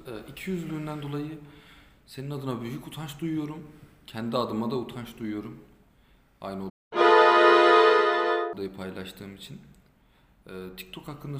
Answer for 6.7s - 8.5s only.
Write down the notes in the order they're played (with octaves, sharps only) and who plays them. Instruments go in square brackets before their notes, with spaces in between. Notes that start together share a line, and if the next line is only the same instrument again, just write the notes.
[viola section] F4 G#4 A4 B4 D#5 A5